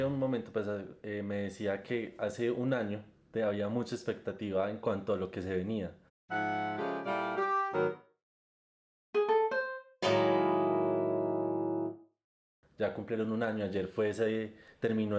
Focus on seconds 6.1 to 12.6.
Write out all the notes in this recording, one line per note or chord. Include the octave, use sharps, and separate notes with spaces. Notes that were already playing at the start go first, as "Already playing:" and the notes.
G#2 F3 E5 F#5
C#3 F3 G#3 A3 F4 G4
A#2 G3 E4 A4 D5 F5
G4
G#2 D#3 F#3 B3 G4 A#4
G#4
A4
C5
A2 D#3 F#3 G#3 A#3 E4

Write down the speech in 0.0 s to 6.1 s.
un momento pues, eh, me decía que hace un año había mucha expectativa en cuanto a lo que se venía.